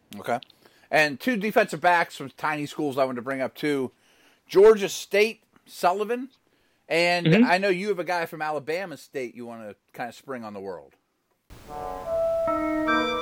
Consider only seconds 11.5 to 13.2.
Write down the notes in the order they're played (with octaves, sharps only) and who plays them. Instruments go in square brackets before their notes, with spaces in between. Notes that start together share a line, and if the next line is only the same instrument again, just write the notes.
[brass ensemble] F#2 D3
E5
[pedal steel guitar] D#4 [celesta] E6
[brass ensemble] A#3 B4 [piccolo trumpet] D6 [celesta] E6 G6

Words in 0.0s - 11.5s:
Okay. And two defensive backs from tiny schools I wanted to bring up too. Georgia State, Sullivan. And Mm-hmm. I know you have a guy from Alabama State you want to kind of spring on the world.